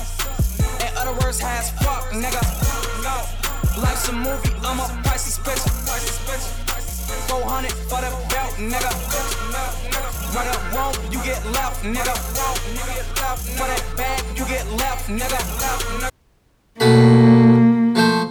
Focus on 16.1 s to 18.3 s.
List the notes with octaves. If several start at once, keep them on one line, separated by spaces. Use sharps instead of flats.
B2 A3 A#3 B5
F3 A3 C5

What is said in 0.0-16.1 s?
In other words, has fuck, nigga. Life's a movie, I'm a priceless bitch. 400 for the belt, nigga. Run up wrong, you get left, nigga. For that bag, you get left, nigga.